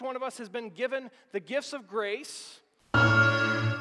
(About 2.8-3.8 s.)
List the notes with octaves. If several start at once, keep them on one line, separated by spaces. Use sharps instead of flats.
A2 D4 C#5 F6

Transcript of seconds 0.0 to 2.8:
one of us has been given the gifts of grace.